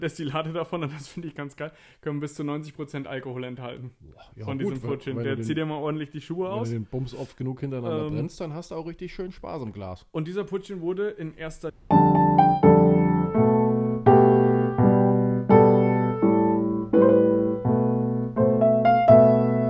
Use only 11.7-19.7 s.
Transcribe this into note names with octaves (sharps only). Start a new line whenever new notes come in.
F2 D3 G3 A5
A5
G5
F2 D3 G3 A4
B2 A3
B2 A3 G4
B2
G3
B2 G3 A4
A2 G3
A2 G3 B4 C5
B4
B2 A3
B2 A3 C5
E5
F5
B2 A3 E5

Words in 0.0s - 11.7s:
Destillate davon, und das finde ich ganz geil, können bis zu 90% Alkohol enthalten Ja, von gut, diesem wenn- Putschin. wenn Der den- zieht dir mal ordentlich die Schuhe Wenn aus. du den Bums oft genug hintereinander Ähm, brennst, dann hast du auch richtig schön Spaß im Glas. Und dieser Putschin wurde in erster